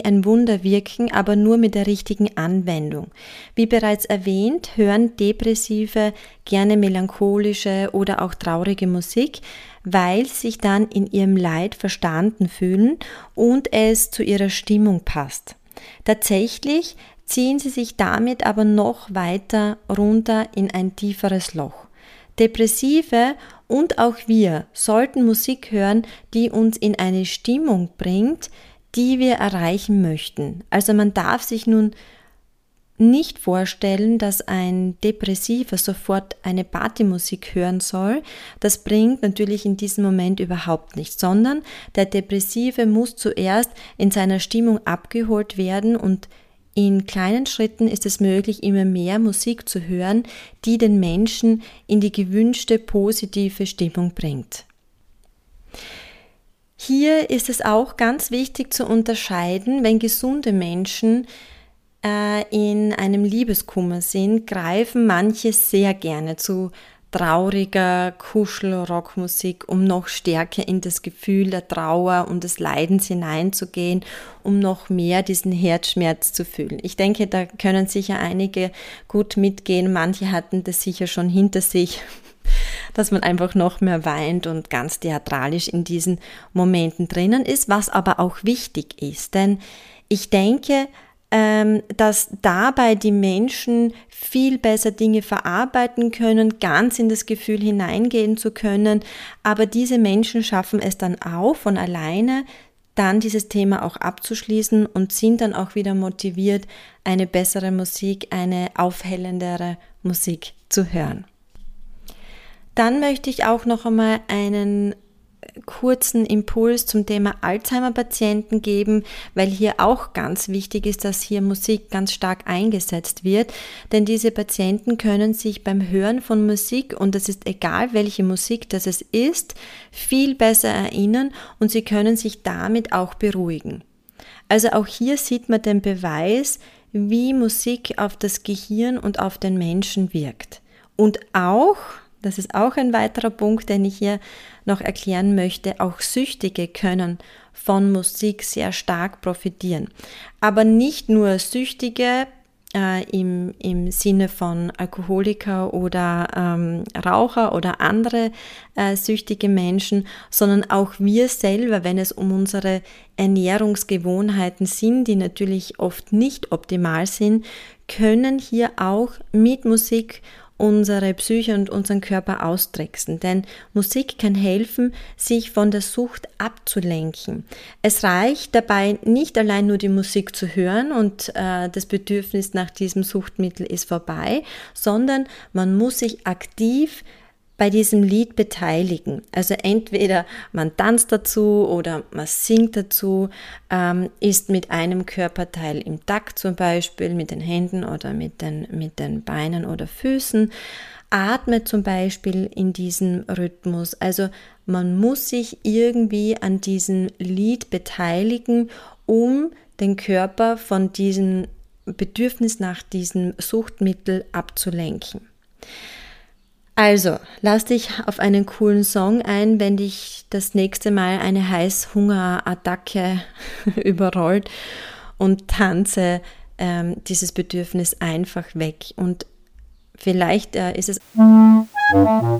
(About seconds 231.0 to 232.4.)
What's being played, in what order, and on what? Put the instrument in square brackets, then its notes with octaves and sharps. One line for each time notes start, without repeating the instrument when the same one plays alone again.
[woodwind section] A3
G#5
G2
A3
A#2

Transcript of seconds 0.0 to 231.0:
ein Wunder wirken, aber nur mit der richtigen Anwendung. Wie bereits erwähnt, hören Depressive gerne melancholische oder auch traurige Musik, weil sich dann in ihrem Leid verstanden fühlen und es zu ihrer Stimmung passt. Tatsächlich ziehen sie sich damit aber noch weiter runter in ein tieferes Loch. Depressive und auch wir sollten Musik hören, die uns in eine Stimmung bringt, die wir erreichen möchten. Also man darf sich nun nicht vorstellen, dass ein Depressiver sofort eine Partymusik hören soll. Das bringt natürlich in diesem Moment überhaupt nichts, sondern der Depressive muss zuerst in seiner Stimmung abgeholt werden und in kleinen Schritten ist es möglich, immer mehr Musik zu hören, die den Menschen in die gewünschte positive Stimmung bringt. Hier ist es auch ganz wichtig zu unterscheiden, wenn gesunde Menschen äh, in einem Liebeskummer sind, greifen manche sehr gerne zu trauriger Kuschelrockmusik, um noch stärker in das Gefühl der Trauer und des Leidens hineinzugehen, um noch mehr diesen Herzschmerz zu fühlen. Ich denke, da können sicher einige gut mitgehen. Manche hatten das sicher schon hinter sich, dass man einfach noch mehr weint und ganz theatralisch in diesen Momenten drinnen ist, was aber auch wichtig ist. Denn ich denke, ähm, dass dabei die Menschen viel besser Dinge verarbeiten können, ganz in das Gefühl hineingehen zu können. Aber diese Menschen schaffen es dann auch von alleine, dann dieses Thema auch abzuschließen und sind dann auch wieder motiviert, eine bessere Musik, eine aufhellendere Musik zu hören. Dann möchte ich auch noch einmal einen kurzen Impuls zum Thema Alzheimer-Patienten geben, weil hier auch ganz wichtig ist, dass hier Musik ganz stark eingesetzt wird, denn diese Patienten können sich beim Hören von Musik, und es ist egal, welche Musik das es ist, viel besser erinnern und sie können sich damit auch beruhigen. Also auch hier sieht man den Beweis, wie Musik auf das Gehirn und auf den Menschen wirkt. Und auch, das ist auch ein weiterer Punkt, den ich hier noch erklären möchte, auch Süchtige können von Musik sehr stark profitieren. Aber nicht nur Süchtige äh, im, im Sinne von Alkoholiker oder ähm, Raucher oder andere äh, süchtige Menschen, sondern auch wir selber, wenn es um unsere Ernährungsgewohnheiten sind, die natürlich oft nicht optimal sind, können hier auch mit Musik unsere Psyche und unseren Körper austricksen. Denn Musik kann helfen, sich von der Sucht abzulenken. Es reicht dabei nicht allein nur die Musik zu hören und äh, das Bedürfnis nach diesem Suchtmittel ist vorbei, sondern man muss sich aktiv bei diesem Lied beteiligen. Also entweder man tanzt dazu oder man singt dazu, ähm, ist mit einem Körperteil im Takt zum Beispiel, mit den Händen oder mit den, mit den Beinen oder Füßen, atmet zum Beispiel in diesem Rhythmus. Also man muss sich irgendwie an diesem Lied beteiligen, um den Körper von diesem Bedürfnis nach diesem Suchtmittel abzulenken. Also, lass dich auf einen coolen Song ein, wenn dich das nächste Mal eine Heißhungerattacke überrollt und tanze ähm, dieses Bedürfnis einfach weg. Und vielleicht äh, ist es